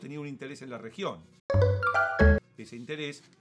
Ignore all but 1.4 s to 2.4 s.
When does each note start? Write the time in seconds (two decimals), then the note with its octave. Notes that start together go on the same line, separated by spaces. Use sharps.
1.50 G2 C#5
1.62 B4
1.83 D6 F6
1.94 E5 G5 F6 F#6
2.19 D#2 G#3 A4 C#5 G#6